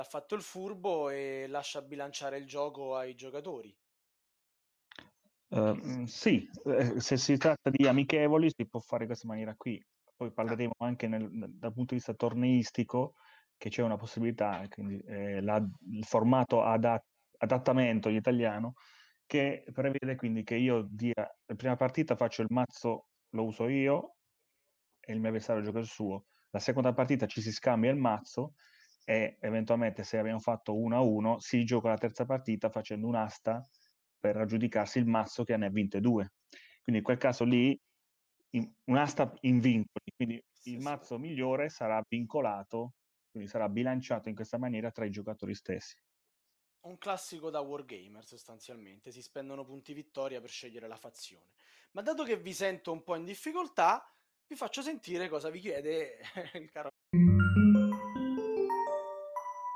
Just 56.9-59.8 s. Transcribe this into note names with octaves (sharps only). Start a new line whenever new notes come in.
F3
G2
F6
G#3
C5
B5
C4
A4
G4
A#5
D5
B5